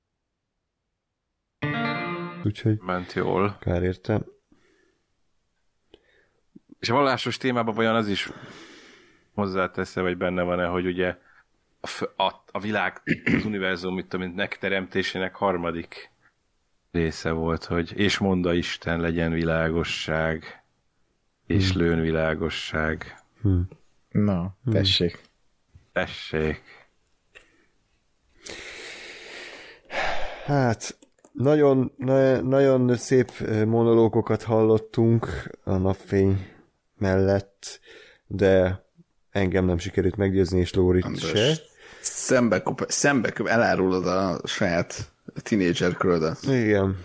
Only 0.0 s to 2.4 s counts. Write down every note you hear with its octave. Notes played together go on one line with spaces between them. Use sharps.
D3
A#3
D4
F3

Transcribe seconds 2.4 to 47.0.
úgyhogy Ment jól. kár érte. És a vallásos témában vajon az is hozzátesz vagy benne van-e, hogy ugye a, a, a világ, az univerzum, mit tudom, én, megteremtésének harmadik része volt, hogy és monda Isten legyen világosság, és lőn világosság. Na, tessék. Tessék. Hát, nagyon, na, nagyon szép ö, monológokat hallottunk a napfény mellett, de engem nem sikerült meggyőzni, és Lórit András. se. Szembe, kop- szembe kop- elárulod a saját tínédzser kröldet. Igen,